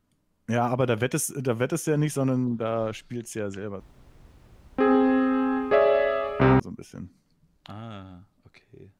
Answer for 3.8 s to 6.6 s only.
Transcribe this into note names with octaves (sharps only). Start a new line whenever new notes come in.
C4 G#4
G#4 C#5 D5 E5
C2 C3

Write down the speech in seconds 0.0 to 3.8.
Ja, aber da wettest, da wettest du ja nicht, sondern da spielst du ja selber